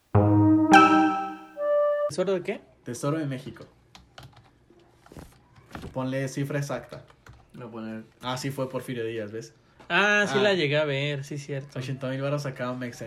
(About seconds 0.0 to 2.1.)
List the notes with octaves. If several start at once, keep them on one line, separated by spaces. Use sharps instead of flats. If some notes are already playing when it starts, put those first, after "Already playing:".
G#2 D#4
G3 G5 E6
D5